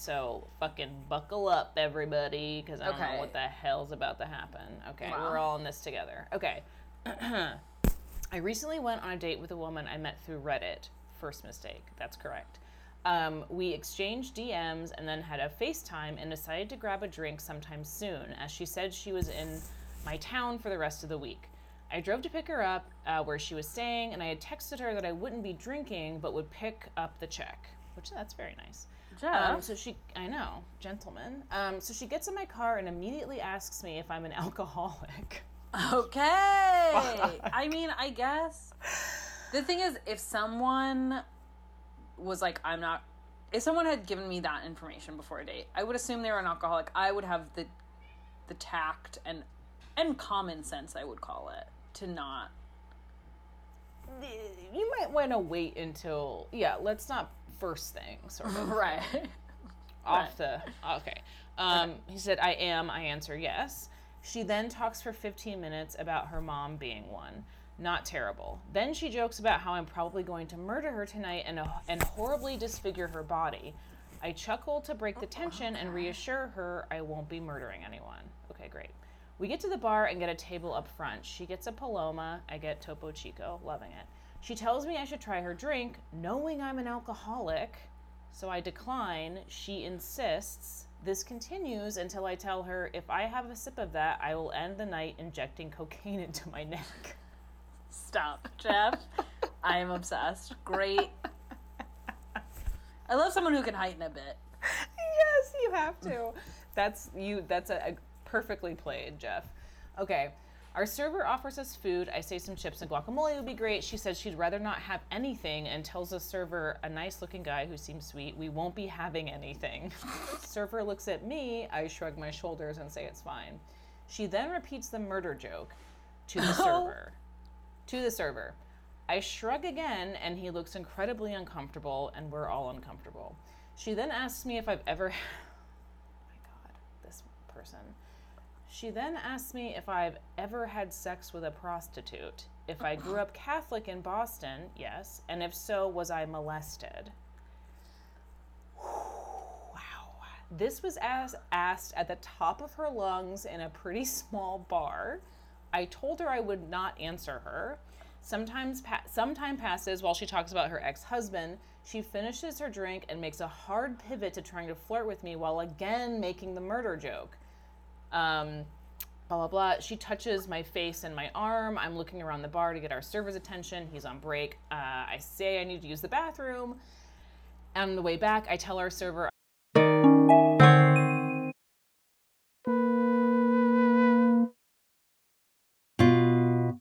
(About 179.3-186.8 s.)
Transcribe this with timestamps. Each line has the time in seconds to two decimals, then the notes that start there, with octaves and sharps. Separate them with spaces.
179.75 D#3 D5
180.04 C#4
180.29 E5 G#5
180.60 D3 C4 C#5 F#5 C7
180.96 D#7
182.67 A#3 B4
185.99 B2 F4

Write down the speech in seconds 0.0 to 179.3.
so fucking buckle up, everybody, because I don't Okay. know what the hell's about to happen. Okay, Wow. we're all in this together. Okay. I recently went on a date with a woman I met through Reddit. First mistake. That's correct. Um, we exchanged DMs and then had a FaceTime and decided to grab a drink sometime soon, as she said she was in my town for the rest of the week. I drove to pick her up uh, where she was staying, and I had texted her that I wouldn't be drinking but would pick up the check, which that's very nice. Um, so she, I know, gentlemen. Um, so she gets in my car and immediately asks me if I'm an alcoholic. Okay. I mean, I guess the thing is, if someone was like, "I'm not," if someone had given me that information before a date, I would assume they were an alcoholic. I would have the the tact and and common sense, I would call it, to not. You might want to wait until, yeah, let's not first thing, sort of. Right. off the okay. Um, he said i am i answer yes. She then talks for 15 minutes about her mom being one. Not terrible. Then she jokes about how i'm probably going to murder her tonight and, and horribly disfigure her body. I chuckle to break the tension and reassure her i won't be murdering anyone. Okay great we get to the bar and get a table up front she gets a paloma i get topo chico loving it she tells me i should try her drink knowing i'm an alcoholic so I decline. She insists. This continues until I tell her if I have a sip of that, I will end the night injecting cocaine into my neck. Stop, Jeff. I am obsessed. Great. I love someone who can heighten a bit. yes, you have to. That's you. That's a, a perfectly played, Jeff. Okay. Our server offers us food. I say some chips and guacamole would be great. She says she'd rather not have anything and tells the server, a nice looking guy who seems sweet, we won't be having anything. server looks at me. I shrug my shoulders and say it's fine. She then repeats the murder joke to the server. To the server. I shrug again, and he looks incredibly uncomfortable, and we're all uncomfortable. She then asks me if I've ever. oh my god, this person. She then asks me if I've ever had sex with a prostitute. If I grew up Catholic in Boston, yes, and if so, was I molested? Wow. This was as asked at the top of her lungs in a pretty small bar. I told her I would not answer her. Sometimes pa- some time passes while she talks about her ex-husband. She finishes her drink and makes a hard pivot to trying to flirt with me while again making the murder joke. Um, blah blah blah. She touches my face and my arm. I'm looking around the bar to get our server's attention. He's on break. Uh, I say I need to use the bathroom. On the way back, I tell our server